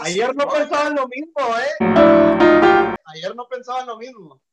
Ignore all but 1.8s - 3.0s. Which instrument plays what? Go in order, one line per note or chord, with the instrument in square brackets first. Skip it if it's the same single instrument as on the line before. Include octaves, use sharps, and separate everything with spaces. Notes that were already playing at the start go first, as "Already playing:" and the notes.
Already playing: [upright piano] A#1 A2 F#3
D4 E4
D#4 F4
F4 G4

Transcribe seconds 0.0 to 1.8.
Ayer no, pensaban lo mismo, ¿eh?